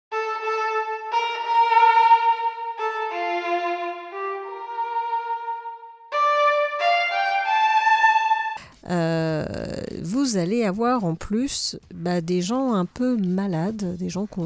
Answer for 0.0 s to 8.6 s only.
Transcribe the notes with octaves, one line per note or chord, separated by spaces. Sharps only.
A4
A4
A#4
A#4
A4
F4
G4
A#4
D5
F5
G5
A5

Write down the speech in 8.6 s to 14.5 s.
euh, vous allez avoir en plus bah, des gens un peu malades, des gens qui ont